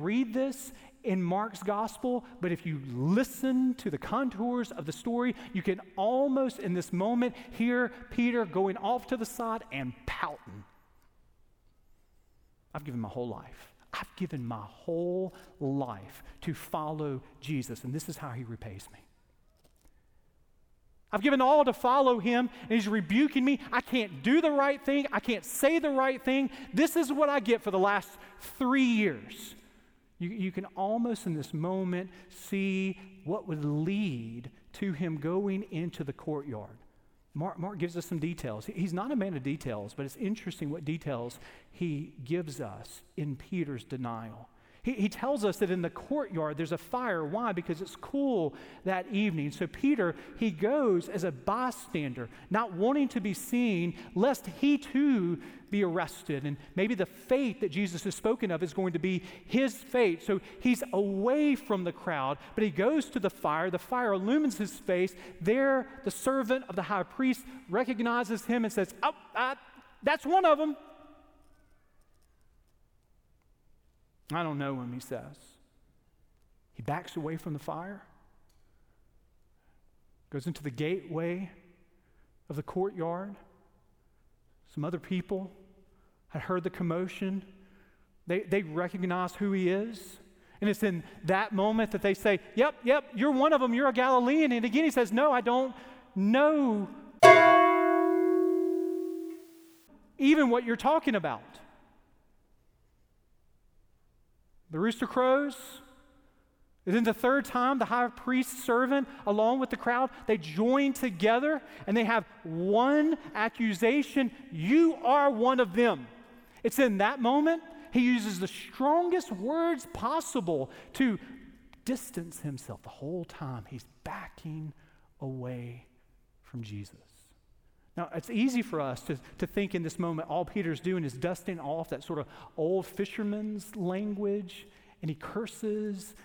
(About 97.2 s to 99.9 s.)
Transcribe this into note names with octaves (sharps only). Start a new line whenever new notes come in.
E4 F#4 F5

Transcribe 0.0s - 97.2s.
read this in Mark's gospel, but if you listen to the contours of the story, you can almost in this moment hear Peter going off to the side and pouting. I've given my whole life. I've given my whole life to follow Jesus, and this is how he repays me. I've given all to follow him, and he's rebuking me. I can't do the right thing. I can't say the right thing. This is what I get for the last three years. You, you can almost in this moment see what would lead to him going into the courtyard. Mark, Mark gives us some details. He's not a man of details, but it's interesting what details he gives us in Peter's denial. He, he tells us that in the courtyard there's a fire. Why? Because it's cool that evening. So Peter, he goes as a bystander, not wanting to be seen, lest he too be arrested. And maybe the fate that Jesus has spoken of is going to be his fate. So he's away from the crowd, but he goes to the fire. The fire illumines his face. There, the servant of the high priest recognizes him and says, Oh, uh, that's one of them. I don't know him, he says. He backs away from the fire, goes into the gateway of the courtyard. Some other people had heard the commotion. They, they recognize who he is. And it's in that moment that they say, Yep, yep, you're one of them. You're a Galilean. And again, he says, No, I don't know